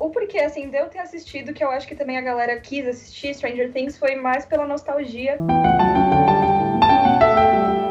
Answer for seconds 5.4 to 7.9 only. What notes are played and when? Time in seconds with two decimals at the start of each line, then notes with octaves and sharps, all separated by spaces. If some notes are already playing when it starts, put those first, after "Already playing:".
Already playing: E3
5.48 B3 G5
5.64 C#2 F#5
5.79 F#3 A5
5.95 C#4 G5
6.11 D3 G5
6.27 G3 A5
6.42 G3 G5
6.59 A2
6.74 B3
6.82 A5
6.89 C#4 G5
7.05 B2 F#5
7.21 A3 E5
7.36 A3 G5
7.53 G3
7.68 G3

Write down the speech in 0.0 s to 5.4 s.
O porquê, assim, de eu ter assistido, que eu acho que também a galera quis assistir Stranger Things, foi mais pela nostalgia.